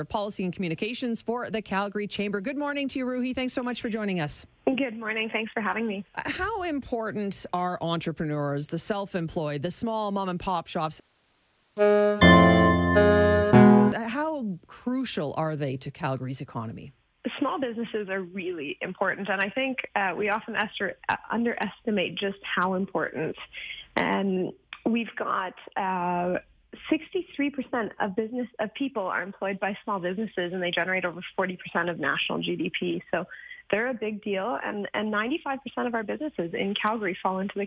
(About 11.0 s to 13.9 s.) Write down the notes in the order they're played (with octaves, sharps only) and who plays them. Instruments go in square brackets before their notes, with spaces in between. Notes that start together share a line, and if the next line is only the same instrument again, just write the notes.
[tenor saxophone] G#3
[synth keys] F2 C6 A6 [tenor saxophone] A2
[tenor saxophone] G#3
[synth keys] B2 G#3 [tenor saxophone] B3